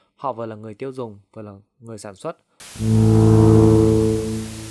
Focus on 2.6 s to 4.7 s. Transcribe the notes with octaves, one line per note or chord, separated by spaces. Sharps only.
A1 D#2 A2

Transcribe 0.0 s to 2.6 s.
Họ vừa là người tiêu dùng, vừa là người sản xuất